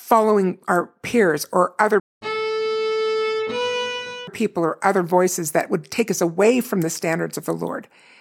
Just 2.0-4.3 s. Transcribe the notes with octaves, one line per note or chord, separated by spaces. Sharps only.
A4
B4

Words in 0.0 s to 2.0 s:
following our peers or other